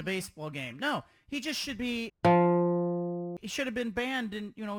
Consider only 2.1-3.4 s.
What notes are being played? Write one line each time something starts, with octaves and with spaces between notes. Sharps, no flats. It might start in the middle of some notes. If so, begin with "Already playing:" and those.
F3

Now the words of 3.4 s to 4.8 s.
He should have been banned, and you know,